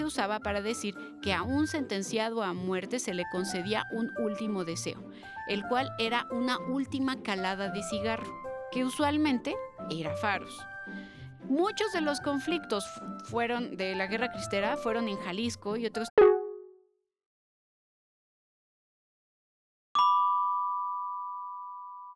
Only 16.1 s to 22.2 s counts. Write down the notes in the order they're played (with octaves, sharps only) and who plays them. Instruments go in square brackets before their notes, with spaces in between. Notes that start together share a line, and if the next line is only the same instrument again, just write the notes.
[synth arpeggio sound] F#4 G#4
[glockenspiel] B5 D6